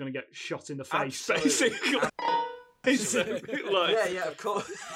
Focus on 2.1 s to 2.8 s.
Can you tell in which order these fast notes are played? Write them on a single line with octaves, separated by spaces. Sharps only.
B5 A#4 A#5 B4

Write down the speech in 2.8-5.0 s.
basically. So, like, Yeah, yeah, of course.